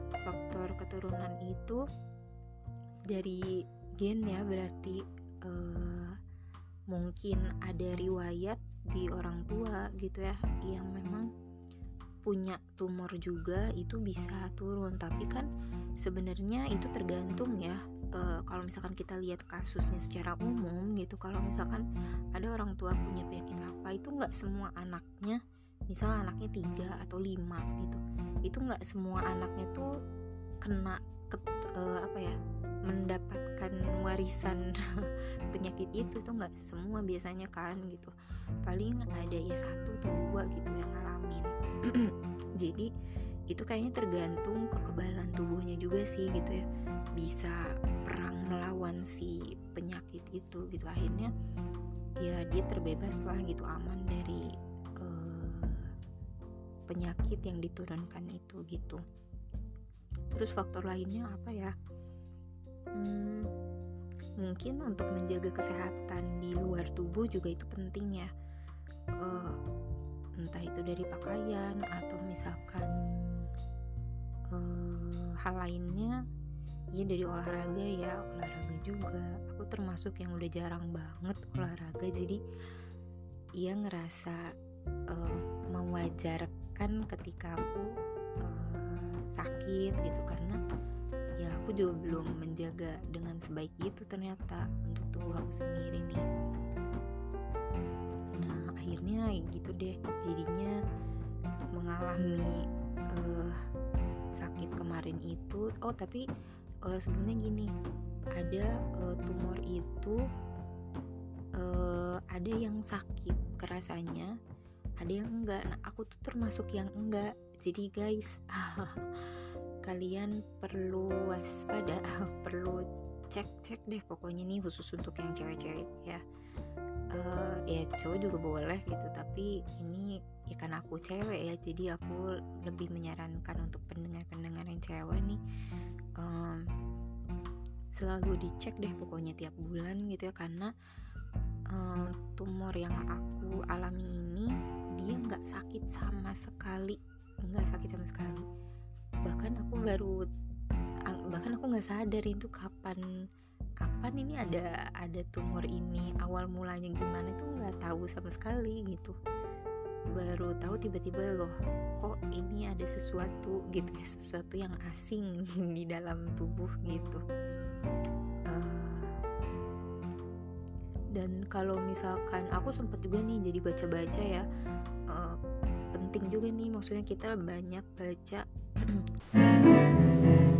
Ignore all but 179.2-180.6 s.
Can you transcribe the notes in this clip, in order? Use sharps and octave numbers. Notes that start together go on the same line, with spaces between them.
A2 F3 A#3 C#4
D3 G3 B3 E4
E2 C3 E3
F#2 C#3 E3